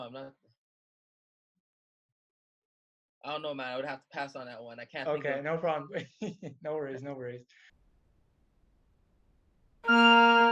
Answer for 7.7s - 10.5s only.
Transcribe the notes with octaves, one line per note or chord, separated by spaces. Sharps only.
A#3 F6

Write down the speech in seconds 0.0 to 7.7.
I'm not. I don't know, man. I would have to pass on that one. I can't. Okay, no problem. no worries, no worries.